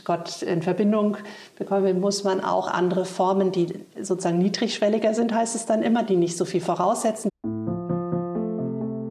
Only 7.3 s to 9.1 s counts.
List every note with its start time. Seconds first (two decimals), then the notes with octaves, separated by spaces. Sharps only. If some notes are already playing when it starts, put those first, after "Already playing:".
7.44 A2
7.67 F3
7.89 F3
8.12 F3
8.35 A3
8.58 C3
8.81 A3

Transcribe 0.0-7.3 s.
Gott in Verbindung bekommen will, muss man auch andere Formen, die sozusagen niedrigschwelliger sind, heißt es dann immer, die nicht so viel voraussetzen,